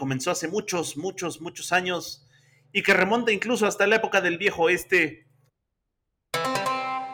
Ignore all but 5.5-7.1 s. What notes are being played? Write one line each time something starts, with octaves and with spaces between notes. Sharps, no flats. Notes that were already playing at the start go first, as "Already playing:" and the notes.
E3
C4
G3
C4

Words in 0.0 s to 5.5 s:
comenzó hace muchos, muchos, muchos años y que remonta incluso hasta la época del viejo oeste,